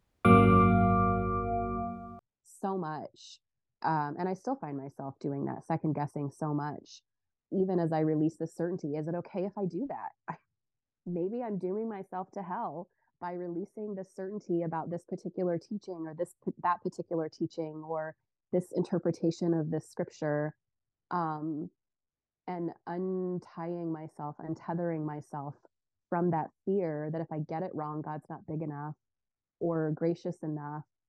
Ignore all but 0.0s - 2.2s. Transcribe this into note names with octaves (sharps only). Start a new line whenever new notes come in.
G#1 F#2 F#3 A#3 F5 D6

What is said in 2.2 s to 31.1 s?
so much. Um, and I still find myself doing that, second guessing so much, even as I release the certainty. Is it okay if I do that? I, maybe I'm dooming myself to hell by releasing the certainty about this particular teaching or this that particular teaching or this interpretation of this scripture um, and untying myself untethering myself from that fear that if i get it wrong god's not big enough or gracious enough